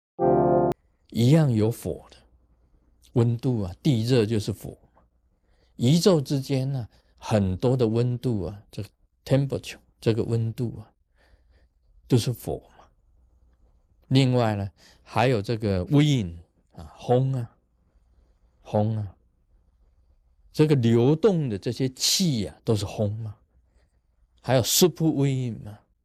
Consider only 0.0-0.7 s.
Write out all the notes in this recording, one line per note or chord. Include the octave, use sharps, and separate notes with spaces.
D2 C3 F3 G4